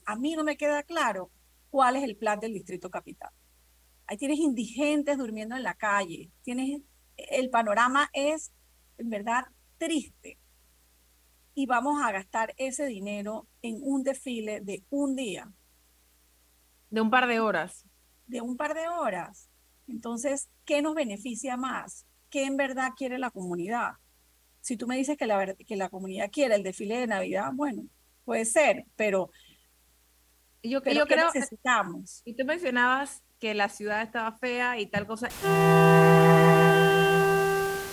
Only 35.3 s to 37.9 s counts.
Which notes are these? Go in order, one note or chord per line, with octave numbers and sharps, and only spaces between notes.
E3 G4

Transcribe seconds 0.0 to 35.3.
A mí no me queda claro cuál es el plan del Distrito Capital. Ahí tienes indigentes durmiendo en la calle. Tienes, el panorama es, en verdad, triste y vamos a gastar ese dinero en un desfile de un día. De un par de horas. De un par de horas. Entonces, ¿qué nos beneficia más? ¿Qué en verdad quiere la comunidad? Si tú me dices que la, que la comunidad quiere el desfile de Navidad, bueno, puede ser, pero yo, yo creo necesitamos. Y tú mencionabas que la ciudad estaba fea y tal cosa.